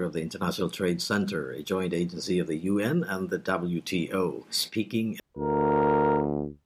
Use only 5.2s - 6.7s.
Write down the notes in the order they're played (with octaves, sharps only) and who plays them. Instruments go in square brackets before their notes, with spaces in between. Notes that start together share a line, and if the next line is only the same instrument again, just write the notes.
[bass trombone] D2 [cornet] A#4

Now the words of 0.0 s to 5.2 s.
of the International Trade Center, a joint agency of the UN and the WTO, speaking